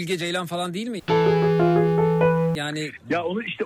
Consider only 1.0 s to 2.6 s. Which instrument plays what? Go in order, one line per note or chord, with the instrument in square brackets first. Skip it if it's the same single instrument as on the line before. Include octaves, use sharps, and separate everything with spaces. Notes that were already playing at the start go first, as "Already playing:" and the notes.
[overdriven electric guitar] E3 [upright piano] A4
[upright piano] G#4
G#4
F4
G#4
A4
B4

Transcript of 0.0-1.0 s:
Bilge Ceylan falan değil mi?